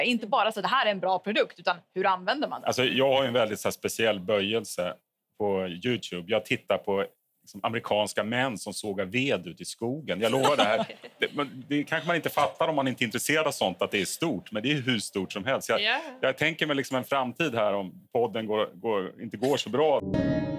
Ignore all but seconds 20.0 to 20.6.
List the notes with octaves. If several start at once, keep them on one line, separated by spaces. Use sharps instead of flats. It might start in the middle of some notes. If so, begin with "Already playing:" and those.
Already playing: F#2 D3 G3
C#4 D#4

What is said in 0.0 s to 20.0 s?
Inte bara så att det här är en bra produkt, utan hur använder man den? Alltså, jag har en väldigt så här, speciell böjelse på Youtube. Jag tittar på liksom, amerikanska män som sågar ved ute i skogen. Jag lovar det här. Det, det kanske man inte fattar om man inte är intresserad av sånt, att det är stort. Men det är hur stort som helst. Jag, Ja. jag tänker mig liksom en framtid här om podden går, går, inte går så bra.